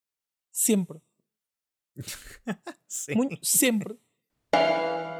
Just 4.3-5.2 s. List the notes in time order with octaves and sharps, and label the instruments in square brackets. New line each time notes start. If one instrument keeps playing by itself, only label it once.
[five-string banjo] E3 F5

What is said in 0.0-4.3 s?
Sempre. muito, sempre.